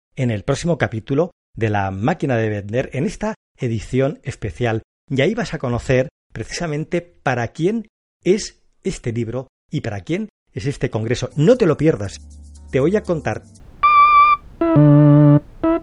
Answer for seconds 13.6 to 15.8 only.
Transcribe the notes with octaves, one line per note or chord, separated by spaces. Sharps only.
D6
E4
D3
E4